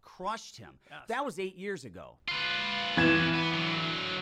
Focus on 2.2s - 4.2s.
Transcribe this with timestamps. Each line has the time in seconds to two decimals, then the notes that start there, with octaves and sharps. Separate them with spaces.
2.28 F4 B4
2.97 E3 F3 B4 G#6 E7
3.34 B3
3.53 D3 F#3